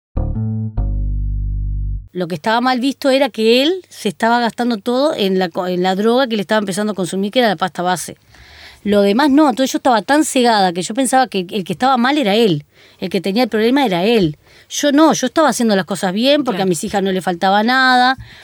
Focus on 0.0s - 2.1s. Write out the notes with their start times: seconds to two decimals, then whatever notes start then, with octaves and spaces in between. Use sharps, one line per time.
0.17 D1
0.35 A2
0.77 G1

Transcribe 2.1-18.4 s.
Lo que estaba mal visto era que él se estaba gastando todo en la, en la droga que le estaba empezando a consumir, que era la pasta base. Lo demás no, entonces yo estaba tan cegada que yo pensaba que el que estaba mal era él, el que tenía el problema era él. Yo no, yo estaba haciendo las cosas bien porque a mis hijas no le faltaba nada.